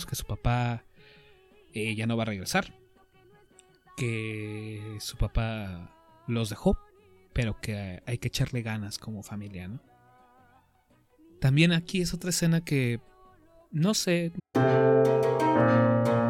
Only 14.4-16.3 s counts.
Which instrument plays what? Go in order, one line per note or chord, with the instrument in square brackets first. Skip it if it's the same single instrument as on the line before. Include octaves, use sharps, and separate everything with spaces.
[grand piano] C3 [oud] A3 C4
[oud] A#3 C#4
A#3 C#4
C4 D#4
[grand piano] A#2
[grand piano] A#2 [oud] A#3 C#4